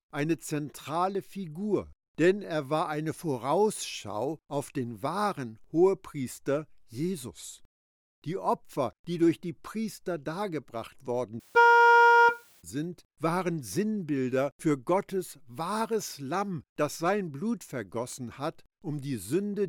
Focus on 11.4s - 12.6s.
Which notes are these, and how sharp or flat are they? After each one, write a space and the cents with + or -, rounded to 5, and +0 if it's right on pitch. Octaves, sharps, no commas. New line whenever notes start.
A#4 +20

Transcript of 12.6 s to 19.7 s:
sind, waren Sinnbilder für Gottes wahres Lamm, das sein Blut vergossen hat, um die Sünde